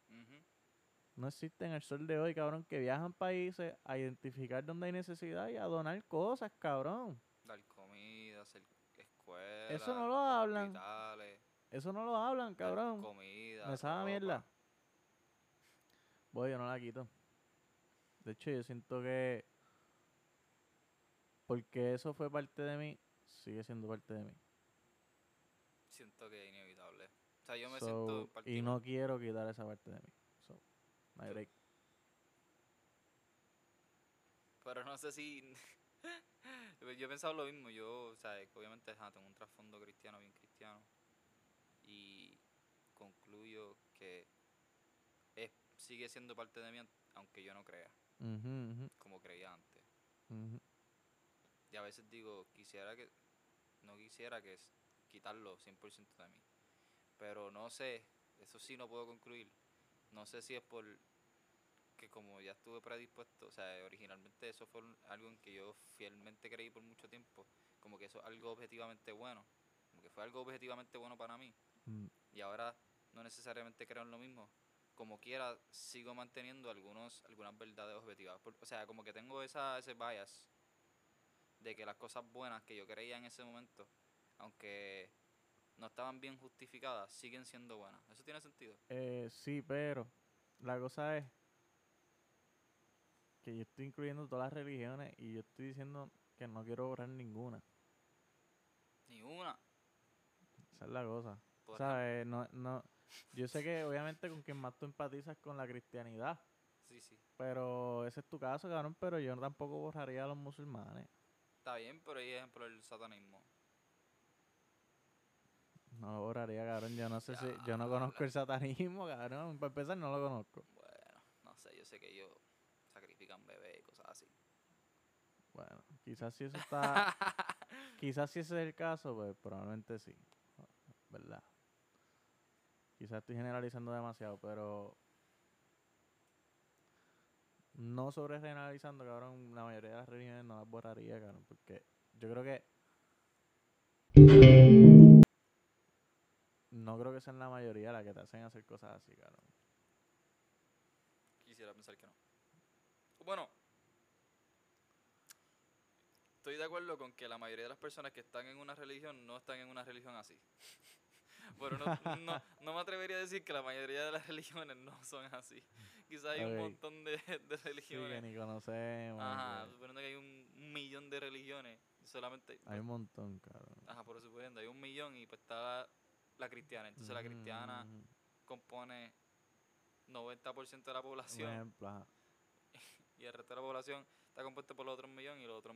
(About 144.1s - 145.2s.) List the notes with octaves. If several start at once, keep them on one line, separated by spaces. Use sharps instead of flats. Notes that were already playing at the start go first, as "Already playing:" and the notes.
D3 G4
G4
C3
G4
A3
D#3
D#3